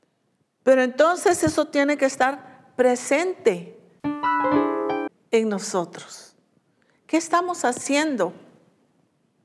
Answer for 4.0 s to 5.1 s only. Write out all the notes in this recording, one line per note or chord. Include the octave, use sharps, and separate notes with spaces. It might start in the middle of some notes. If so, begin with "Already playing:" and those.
D4
B5 E6 F#6
C5 G#5
D4 E4 G#4
G5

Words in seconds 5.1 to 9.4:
en nosotros. ¿Qué estamos haciendo?